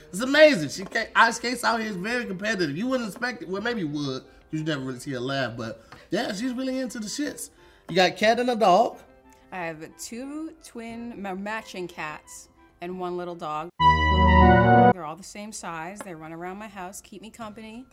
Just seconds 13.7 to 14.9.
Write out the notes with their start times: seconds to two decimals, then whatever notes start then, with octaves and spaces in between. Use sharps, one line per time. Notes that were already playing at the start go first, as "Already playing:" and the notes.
13.79 D#2 B5
13.94 B5
14.10 F#3 B5
14.26 A#5
14.41 A#2 F#5
14.73 B3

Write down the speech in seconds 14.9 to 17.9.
They're all the same size. They run around my house, keep me company.